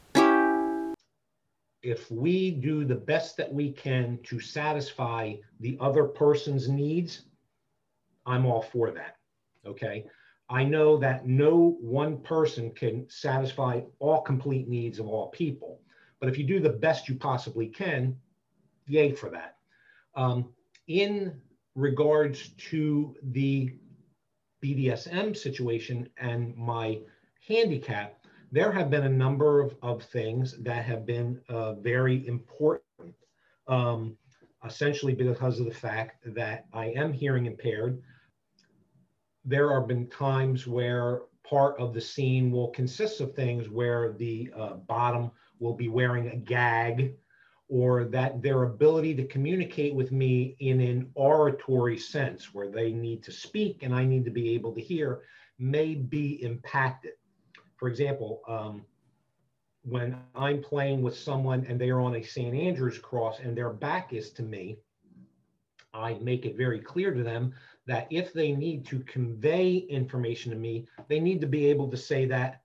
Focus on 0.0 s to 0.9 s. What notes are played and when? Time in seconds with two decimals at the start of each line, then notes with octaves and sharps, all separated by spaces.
0.15 C#4 E4 G4